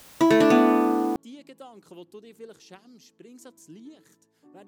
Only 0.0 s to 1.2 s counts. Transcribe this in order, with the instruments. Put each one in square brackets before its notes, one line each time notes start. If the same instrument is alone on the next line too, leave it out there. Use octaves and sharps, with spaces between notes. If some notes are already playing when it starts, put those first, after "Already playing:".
[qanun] E4
A3
D4
B3